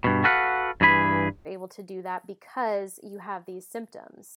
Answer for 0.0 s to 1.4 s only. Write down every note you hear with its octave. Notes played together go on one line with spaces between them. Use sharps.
G2 B2
F#4 A4 B4 F5 F#5
G2 E3 G#4 B5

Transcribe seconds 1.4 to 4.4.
able to do that because you have these symptoms.